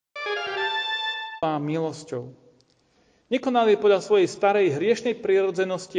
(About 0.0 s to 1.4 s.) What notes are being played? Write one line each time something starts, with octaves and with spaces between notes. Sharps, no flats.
D5
G#4
F5
G4
A5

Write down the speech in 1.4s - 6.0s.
a milosťou. Nekonali podľa svojej starej hriešnej prírodzenosti,